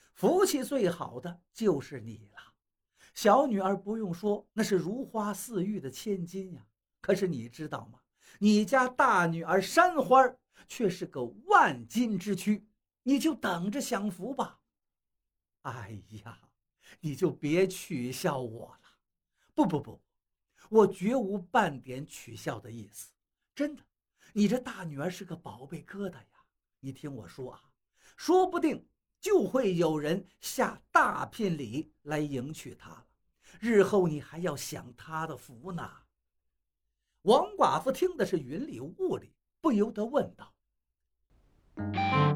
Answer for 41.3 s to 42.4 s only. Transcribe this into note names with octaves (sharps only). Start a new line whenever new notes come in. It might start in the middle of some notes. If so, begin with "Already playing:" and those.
G2 G#3 D#4
F#2 G5
D3 C4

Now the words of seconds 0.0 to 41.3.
福气最好的就是你了。小女儿不用说，那是如花似玉的千金呀。可是你知道吗？你家大女儿山花却是个万金之躯，你就等着享福吧。哎呀，你就别取笑我了。不不不，我绝无半点取笑的意思。真的，你这大女儿是个宝贝疙瘩呀。你听我说啊，说不定就会有人下大聘礼来迎娶她了。日后你还要享她的福呢。王寡妇听的是云里雾里，不由得问道